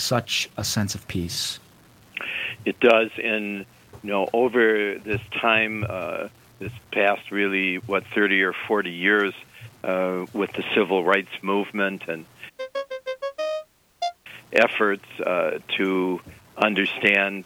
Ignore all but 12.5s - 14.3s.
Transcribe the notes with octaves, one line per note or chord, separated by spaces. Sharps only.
C5
C#5
C5
C5
C#5
D#5
F5